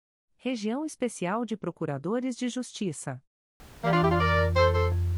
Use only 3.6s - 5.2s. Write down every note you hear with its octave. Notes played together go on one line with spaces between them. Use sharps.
E3 G3 A#3
D4 F4
F2 E4 G4
D4 F4
F2 A#4 D5
F2
F2 A4 C5
F2 A4 C5
F2